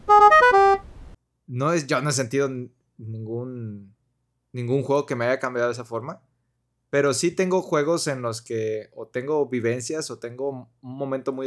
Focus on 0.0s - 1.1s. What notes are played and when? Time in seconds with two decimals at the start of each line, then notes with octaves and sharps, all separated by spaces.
0.09 G#4
0.20 G#4
0.31 D#5
0.42 B4
0.53 G4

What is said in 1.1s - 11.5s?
No es, yo no he sentido ningún, ningún juego que me haya cambiado de esa forma. Pero sí tengo juegos en los que o tengo vivencias o tengo un momento muy